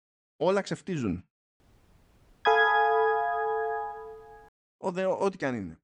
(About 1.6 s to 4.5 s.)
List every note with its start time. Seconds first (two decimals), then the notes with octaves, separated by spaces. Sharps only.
2.45 A4 F5 G#5 B5 D#6 G#6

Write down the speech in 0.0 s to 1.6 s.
όλα ξεφτίζουν.